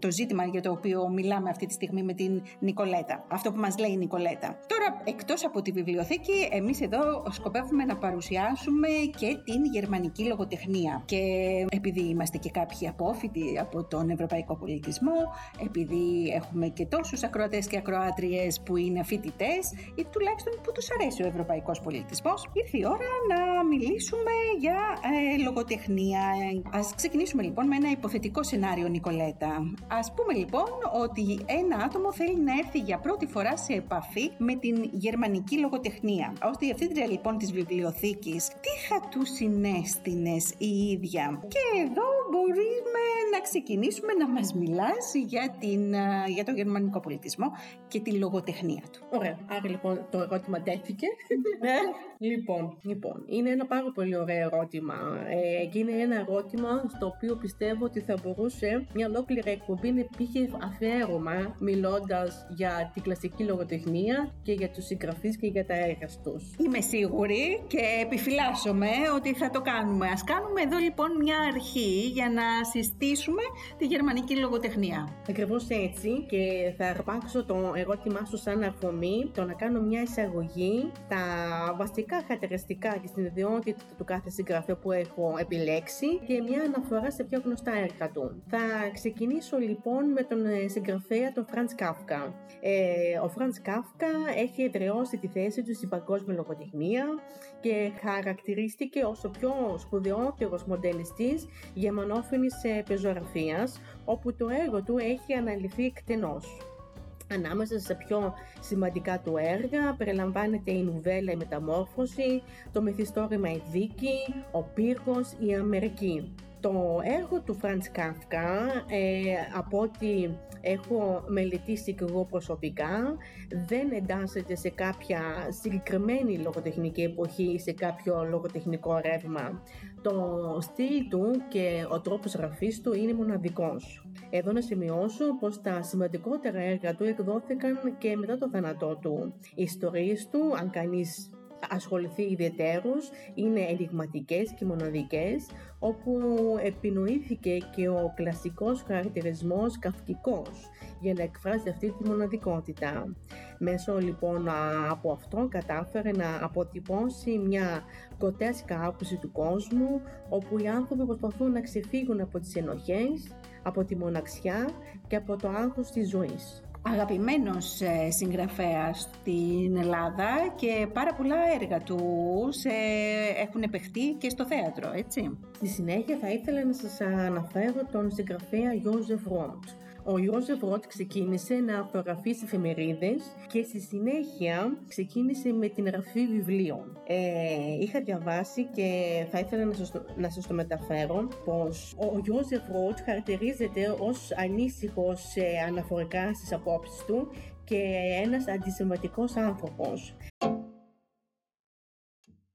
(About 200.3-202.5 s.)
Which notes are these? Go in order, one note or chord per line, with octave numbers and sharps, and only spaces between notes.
D#2 A3 C4 F4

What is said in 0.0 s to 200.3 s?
το ζήτημα για το οποίο μιλάμε αυτή τη στιγμή με την Νικολέτα. Αυτό που μας λέει η Νικολέτα. Τώρα, εκτός από τη βιβλιοθήκη, εμείς εδώ σκοπεύουμε να παρουσιάσουμε και την γερμανική λογοτεχνία. Και επειδή είμαστε και κάποιοι απόφοιτοι από τον ευρωπαϊκό πολιτισμό, επειδή έχουμε και τόσους ακροατές και ακροάτριες που είναι φοιτητές ή τουλάχιστον που τους αρέσει ο ευρωπαϊκός πολιτισμός, ήρθε η ώρα να μιλήσουμε για ε, λογοτεχνία. Ας ξεκινήσουμε λοιπόν με ένα υποθετικό σενάριο, Νικολέτα. Ας πούμε λοιπόν ότι ένα άτομο θέλει να έρθει για πρώτη φορά σε επαφή με την γερμανική λογοτεχνία. Ω διευθύντρια λοιπόν της βιβλιοθήκης, τι θα τους συνέστηνες η ίδια; Και εδώ μπορούμε να ξεκινήσουμε να μας μιλάς για, την, για το γερμανικό πολιτισμό και τη λογοτεχνία του. Ωραία. Άρα λοιπόν το ερώτημα τέθηκε. Ναι. λοιπόν, λοιπόν, είναι ένα πάρα πολύ ωραίο ερώτημα. Ε, και είναι ένα ερώτημα στο οποίο πιστεύω ότι θα μπορούσε μια ολόκληρη εκπομπή να υπήρχε αφιέρωμα μιλώντας για την κλασική λογοτεχνία και για τους συγγραφείς και για τα έργα τους. Είμαι σίγουρη και επιφυλάσσομαι ότι θα το κάνουμε. Α κάνουμε εδώ λοιπόν μια αρχή για να συστήσουμε τη γερμανική λογοτεχνία. Ακριβώς έτσι και θα αρπάξω το ερώτημά σου σαν αφορμή το να κάνω μια εισαγωγή στα βασικά χαρακτηριστικά και στην ιδιότητα του κάθε συγγραφέα που έχω επιλέξει και μια αναφορά σε πιο γνωστά έργα του. Θα ξεκινήσω λοιπόν με τον ε, συγγραφέα τον Franz Kafka. Ε, ο Franz Kafka έχει εδραιώσει τη θέση του στην παγκόσμια λογοτεχνία και χαρακτηρίστηκε ως ο πιο σπουδαιότερος μοντελιστής γερμανόφωνης πεζογραφίας, όπου το έργο του έχει αναλυθεί εκτενώς. Ανάμεσα στα πιο σημαντικά του έργα περιλαμβάνεται η νουβέλα «Η Μεταμόρφωση», το μυθιστόρημα «Η Δίκη», «Ο Πύργος», «Η Αμερική». Το έργο του Φραντς Κάφκα, ε, από ό,τι έχω μελετήσει και εγώ προσωπικά, δεν εντάσσεται σε κάποια συγκεκριμένη λογοτεχνική εποχή ή σε κάποιο λογοτεχνικό ρεύμα. Το στυλ του και ο τρόπος γραφής του είναι μοναδικός. Εδώ να σημειώσω πως τα σημαντικότερα έργα του εκδόθηκαν και μετά το θάνατό του. Οι ιστορίες του, αν κανείς ασχοληθεί ιδιαιτέρως είναι ενηγματικές και μοναδικές όπου επινοήθηκε και ο κλασικός χαρακτηρισμός καυκικός για να εκφράσει αυτή τη μοναδικότητα. Μέσω λοιπόν από αυτό κατάφερε να αποτυπώσει μια κοτέσκα άποψη του κόσμου όπου οι άνθρωποι προσπαθούν να ξεφύγουν από τις ενοχές, από τη μοναξιά και από το άγχος της ζωής αγαπημένος ε, συγγραφέας στην Ελλάδα και πάρα πολλά έργα του έχουν επεχτεί και στο θέατρο, έτσι. Στη συνέχεια θα ήθελα να σας αναφέρω τον συγγραφέα Γιώζεφ Ρόντ. Ο Ιώζεφ Ρότ ξεκίνησε να αυτογραφεί εφημερίδες και στη συνέχεια ξεκίνησε με την γραφή βιβλίων. Ε, είχα διαβάσει και θα ήθελα να σας, το, να σας το μεταφέρω πως ο Ιώζεφ Ρότ χαρακτηρίζεται ως ανήσυχος ε, αναφορικά στις απόψεις του και ένας αντισυμβατικός άνθρωπος.